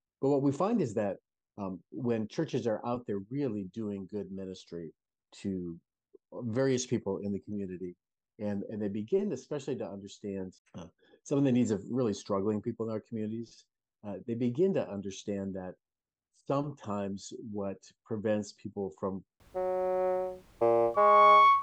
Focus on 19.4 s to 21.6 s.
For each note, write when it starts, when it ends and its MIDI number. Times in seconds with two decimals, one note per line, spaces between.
19.56 20.36 54
20.61 20.88 46
20.97 21.40 56
20.97 21.60 85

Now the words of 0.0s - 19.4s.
But what we find is that um, when churches are out there really doing good ministry to various people in the community and and they begin especially to understand uh, some of the needs of really struggling people in our communities uh, they begin to understand that sometimes what prevents people from